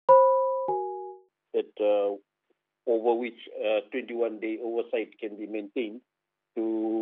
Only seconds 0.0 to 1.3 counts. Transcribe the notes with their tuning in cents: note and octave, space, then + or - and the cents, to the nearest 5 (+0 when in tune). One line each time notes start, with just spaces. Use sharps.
C5 +20 B5 +0
F#4 +25 A#4 +10 G#5 +0